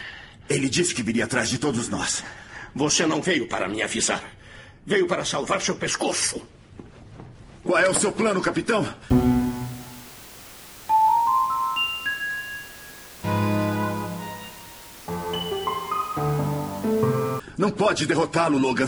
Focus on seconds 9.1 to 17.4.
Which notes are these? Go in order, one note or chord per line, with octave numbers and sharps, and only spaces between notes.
B2
A5
A#5
C6
E6
F7
G#6
G#2 F3 G#3 D#4 B4
A#5
F2
F#7
G4
C6
D#6
D2
G2
A3
C3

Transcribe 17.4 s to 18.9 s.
Não pode derrotá-lo, Logan.